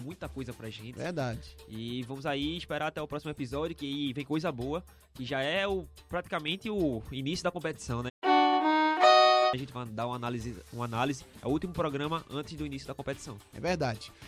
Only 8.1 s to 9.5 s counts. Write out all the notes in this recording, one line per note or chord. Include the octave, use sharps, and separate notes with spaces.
D4 F#4
D#4
F#4 D#5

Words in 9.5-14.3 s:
A gente vai dar uma análise, uma análise. É o último programa antes do início da competição. É verdade.